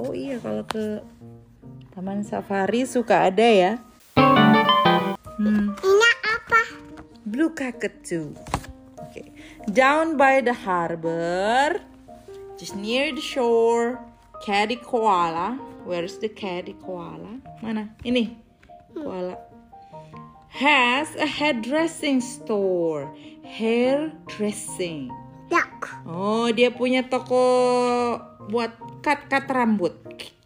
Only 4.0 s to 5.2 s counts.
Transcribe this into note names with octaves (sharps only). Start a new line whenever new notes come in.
D3 C4 C5 C#5
D3 G3 A3 D5 F#5
A4 D5
D5 C6
F3 G#3 G#4 B4 G5
G3 B4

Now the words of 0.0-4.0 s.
Oh iya, kalau ke Taman Safari suka ada ya